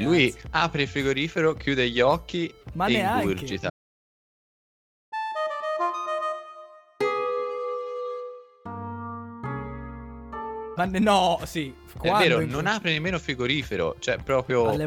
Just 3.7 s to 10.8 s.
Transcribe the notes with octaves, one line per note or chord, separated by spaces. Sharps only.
A5
D#5
D5
D#5
F4
D#6
D#5
D#5
G#4 B4 D6
G2 A#3
C2 C#4 G#4
A4 D5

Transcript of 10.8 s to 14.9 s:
Ma ne- no, sì. È Quando vero, ingurgito? non apre nemmeno il frigorifero. Cioè, proprio... Alle